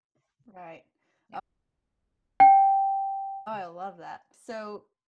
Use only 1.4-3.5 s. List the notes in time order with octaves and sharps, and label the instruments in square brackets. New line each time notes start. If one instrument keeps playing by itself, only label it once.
[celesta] G5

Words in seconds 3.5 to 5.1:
Oh, I love that. So,